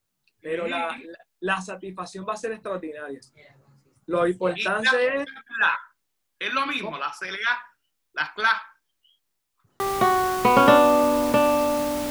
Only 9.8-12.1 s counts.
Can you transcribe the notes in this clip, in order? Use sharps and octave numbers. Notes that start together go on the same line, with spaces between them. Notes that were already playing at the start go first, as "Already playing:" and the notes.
Already playing: G4
F#4
B3
C#4
D4
D4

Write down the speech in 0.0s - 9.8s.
pero la, la- la satisfacción va a ser extraordinaria. Lo importante es, es lo mismo, la CLA, las